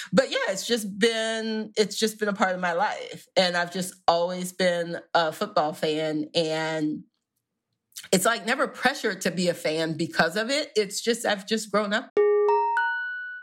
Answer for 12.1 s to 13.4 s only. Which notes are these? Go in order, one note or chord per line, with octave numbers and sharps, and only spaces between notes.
G#4
A#5
F#6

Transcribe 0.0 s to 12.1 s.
but yeah, it's just been it's just been a part of my life, and I've just always been a football fan, and it's like never pressured to be a fan because of it. It's just I've just grown up